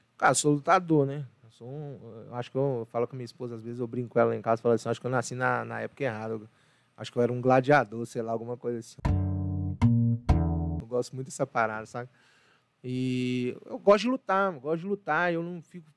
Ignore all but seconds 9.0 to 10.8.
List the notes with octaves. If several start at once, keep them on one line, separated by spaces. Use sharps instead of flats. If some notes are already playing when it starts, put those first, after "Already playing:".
F#2 D3
A#2
E2 D3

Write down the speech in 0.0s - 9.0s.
Cara, sou lutador, né? Eu, sou um, eu acho que eu, eu, falo com minha esposa, às vezes eu brinco com ela em casa, falo assim, acho que eu nasci na, na época errada. Eu, acho que eu era um gladiador, sei lá, alguma coisa assim.